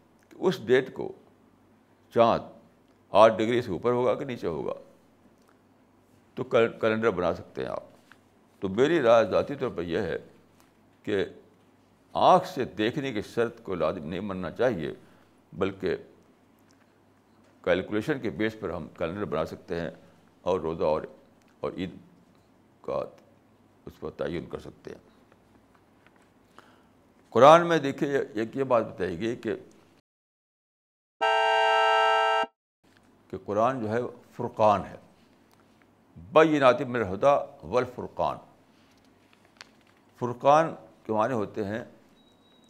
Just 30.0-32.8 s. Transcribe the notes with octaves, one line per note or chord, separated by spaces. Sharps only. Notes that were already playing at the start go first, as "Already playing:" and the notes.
A4 E5 G5 A#5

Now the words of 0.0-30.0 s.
کہ اس ڈیٹ کو چاند آٹھ ڈگری سے اوپر ہوگا کہ نیچے ہوگا۔ تو کیلنڈر بنا سکتے ہیں آپ۔ تو میری رائے ذاتی طور پر یہ ہے کہ آنکھ سے دیکھنے کی شرط کو لازم نہیں ماننا چاہیے، بلکہ کیلکولیشن کے بیس پر ہم کیلنڈر بنا سکتے ہیں اور روزہ اور اور عید کا اس پر تعین کر سکتے ہیں۔ قرآن میں دیکھیے، ایک یہ بات بتائی گئی کہ